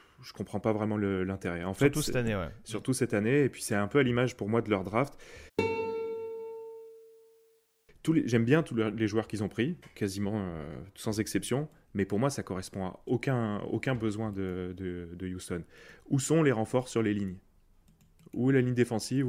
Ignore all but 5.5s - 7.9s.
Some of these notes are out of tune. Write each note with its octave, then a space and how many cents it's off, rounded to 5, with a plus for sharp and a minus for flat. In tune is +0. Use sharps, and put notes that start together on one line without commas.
A4 +40